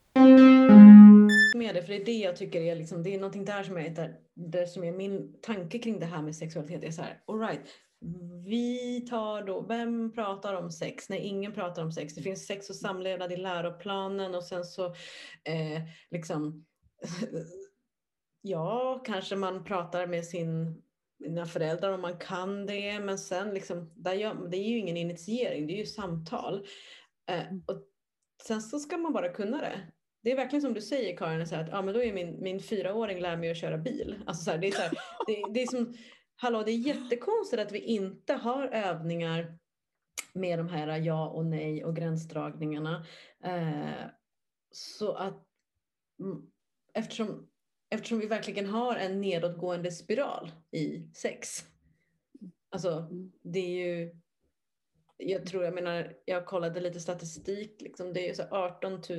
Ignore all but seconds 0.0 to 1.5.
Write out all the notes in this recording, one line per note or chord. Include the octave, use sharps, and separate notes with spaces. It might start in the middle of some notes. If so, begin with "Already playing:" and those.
C4
C4
G#3
A6